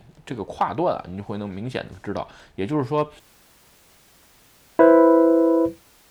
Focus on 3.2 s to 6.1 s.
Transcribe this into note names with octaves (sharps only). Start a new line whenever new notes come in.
E4 B4 C5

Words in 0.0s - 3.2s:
这个跨段啊，你就会能明显的知道，也就是说，